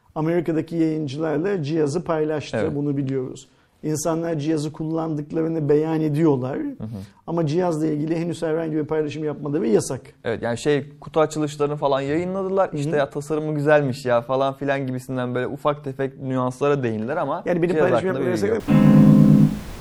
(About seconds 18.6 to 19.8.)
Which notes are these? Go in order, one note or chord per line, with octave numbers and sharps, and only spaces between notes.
D3 D#3 F#3 G#3 B3 C4